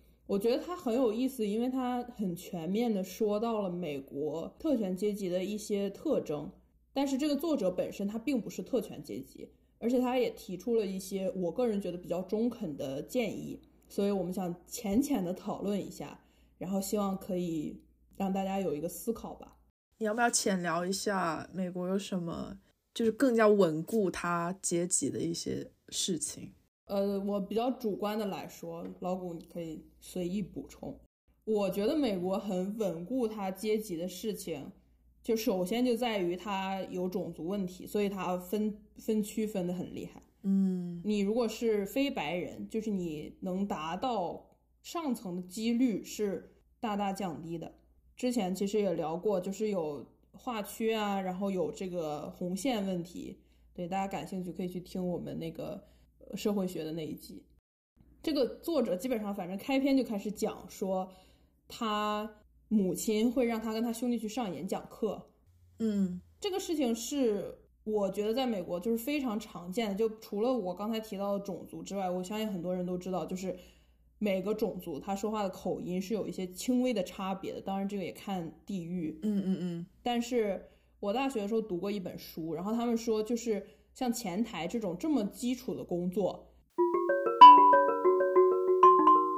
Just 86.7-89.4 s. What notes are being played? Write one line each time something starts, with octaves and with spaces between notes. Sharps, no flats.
F4
G4
C#5
A#4
D4 B5
G4
C#5
A#4
F#4
C#5
F#4
A#4
F#4
F#4 C6
D#4
C6
A#4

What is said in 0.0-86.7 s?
我觉得它很有意思，因为它很全面的说到了美国特权阶级的一些特征。但是这个作者本身他并不是特权阶级，而且他也提出了一些我个人觉得比较中肯的建议。所以我们想浅浅的讨论一下，然后希望可以让大家有一个思考吧。你要不要浅聊一下美国有什么就是更加稳固他阶级的一些事情？呃，我比较主观的来说，老谷你可以随意补充。我觉得美国很稳固它阶级的事情，就首先就在于它有种族问题，所以它分分区分的很厉害。嗯，你如果是非白人，就是你能达到上层的几率是大大降低的。之前其实也聊过，就是有划区啊，然后有这个红线问题。对大家感兴趣，可以去听我们那个。社会学的那一集，这个作者基本上反正开篇就开始讲说，他母亲会让他跟他兄弟去上演讲课。嗯，这个事情是我觉得在美国就是非常常见的。就除了我刚才提到的种族之外，我相信很多人都知道，就是每个种族他说话的口音是有一些轻微的差别的。当然，这个也看地域。嗯嗯嗯。但是我大学的时候读过一本书，然后他们说就是。像前台这种这么基础的工作，